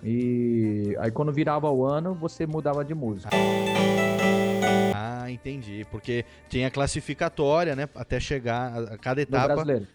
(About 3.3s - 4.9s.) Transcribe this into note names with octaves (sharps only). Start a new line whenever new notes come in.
A2 E3 G3 A5
A5
A2 E3 G3 G5
E5
A2 G3 E5
A2 G3 F#5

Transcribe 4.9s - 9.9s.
Ah, entendi. Porque tinha classificatória, né? Até chegar a, cada etapa. brasileiro.